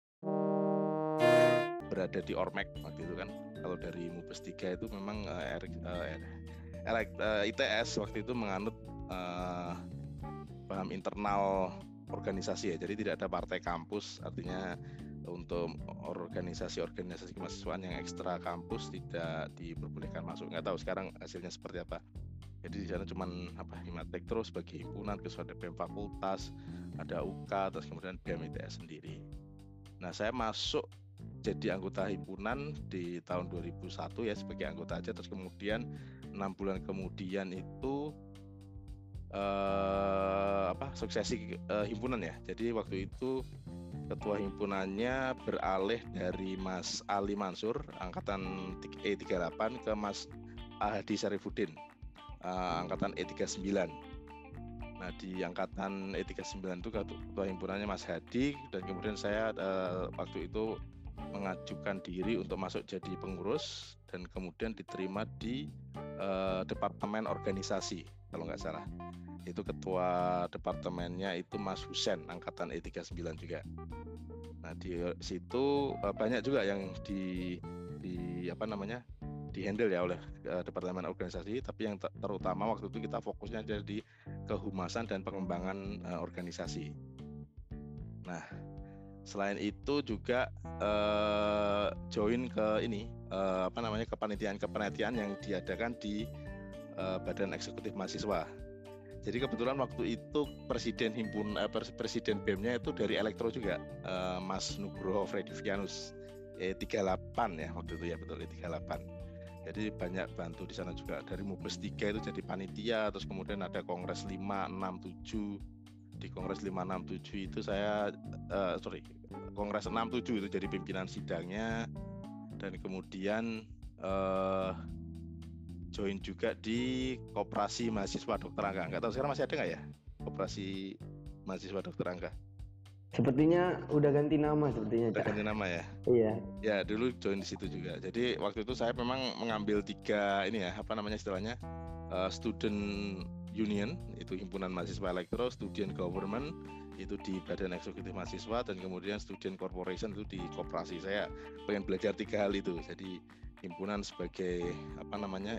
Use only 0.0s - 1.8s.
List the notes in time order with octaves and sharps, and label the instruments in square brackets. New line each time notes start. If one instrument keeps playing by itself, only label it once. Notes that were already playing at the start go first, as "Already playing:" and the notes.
[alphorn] D#3 [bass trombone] G3
[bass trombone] B2 [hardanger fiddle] F4 [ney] D#5